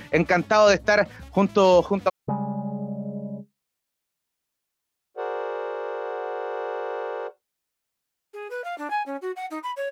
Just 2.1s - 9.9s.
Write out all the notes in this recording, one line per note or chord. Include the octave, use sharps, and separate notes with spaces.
C#3 G3 G#3
F#4 G#4 A#4 C5 D5 F#5
G#4
B4
F5
D4
G#5
C#4
F#4
F#5
D#4
B5
C#5